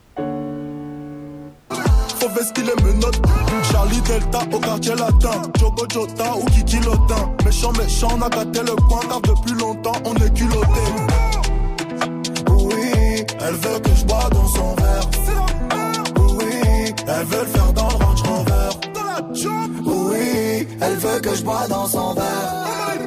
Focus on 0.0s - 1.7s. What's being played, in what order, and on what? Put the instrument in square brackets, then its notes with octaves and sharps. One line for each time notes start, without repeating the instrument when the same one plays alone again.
[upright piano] D#2 D3 C#5 F#5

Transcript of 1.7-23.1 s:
faux veste qui les menottes. Charlie Delta au quartier latin. Jogo Jota ou Kiki Lotin. Méchant, méchant, on a gâté le coin car depuis longtemps on est culotté. Oui, elle veut que je bois dans son verre. Oui, elle veut le faire dans le ranch renvers. Oui, elle veut que je bois dans son verre.